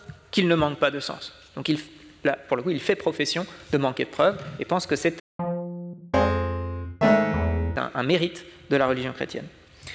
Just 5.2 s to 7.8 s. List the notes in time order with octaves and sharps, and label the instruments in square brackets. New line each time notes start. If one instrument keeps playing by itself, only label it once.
[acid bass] F3
[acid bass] F2 [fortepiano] G#3 C4
[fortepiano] G#2 A3 E5 [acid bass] D#3
[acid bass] E2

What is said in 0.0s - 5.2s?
qu'il ne manque pas de sens. Donc il, là, pour le coup, il fait profession de manquer de preuves et pense que c'est